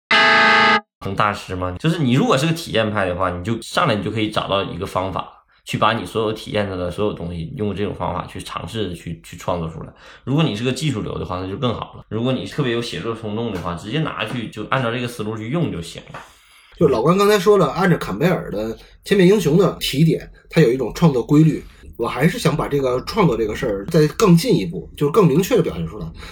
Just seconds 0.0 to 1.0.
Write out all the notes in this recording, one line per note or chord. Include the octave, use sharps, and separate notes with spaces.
A3 G#4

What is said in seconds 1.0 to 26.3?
成大师吗？就是你如果是个体验派的话，你就上来你就可以找到一个方法。去把你所有体验到的所有东西，用这种方法去尝试去去创作出来。如果你是个技术流的话，那就更好了。如果你特别有写作冲动的话，直接拿去就按照这个思路去用就行了。就老关刚才说了，按照坎贝尔的《千面英雄》的提点，它有一种创作规律。我还是想把这个创作这个事儿再更进一步，就是更明确的表现出来。